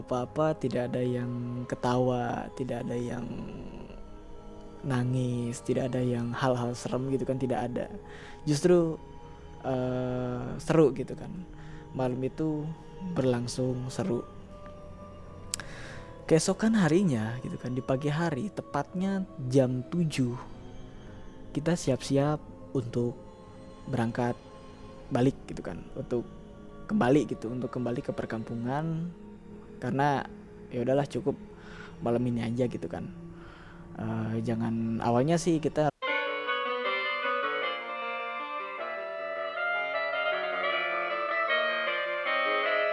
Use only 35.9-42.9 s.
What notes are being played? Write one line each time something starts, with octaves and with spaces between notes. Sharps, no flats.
C5
D4 B4 C#5
D3
B3 B4 C#5
B3
G3 C5 D5
B3
B3 B4 C#5
D3 B4 C#5
A#2 C5 D5
A#3
C5 D5
A#3
A#3
D4
G3
A#2 D5 E5
G3
F#2
F#2
F#2 D#5 F5
C#3
C#3 D5 E5
C#3 D#5 F5
D#5
F#3 D5 E5
D#5 F5
F#2 D#5 F5
D5 E5
F3
A2
A2 D5 E5
A2 D5 E5
A#3 C#5 D#5
F3
F3 C5 D5
F3
C4 C#5 D#5
G#2
G#3 D5 E5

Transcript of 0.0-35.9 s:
apa-apa tidak ada yang ketawa tidak ada yang nangis tidak ada yang hal-hal serem gitu kan tidak ada. Justru uh, seru gitu kan. Malam itu berlangsung seru keesokan harinya gitu kan di pagi hari tepatnya jam 7 kita siap-siap untuk berangkat balik gitu kan untuk kembali gitu untuk kembali ke perkampungan. Karena ya udahlah cukup malam ini aja gitu kan. Uh, jangan awalnya sih kita